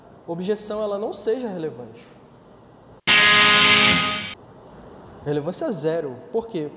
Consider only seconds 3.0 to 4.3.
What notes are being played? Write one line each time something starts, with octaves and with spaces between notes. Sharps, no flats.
F2 G#3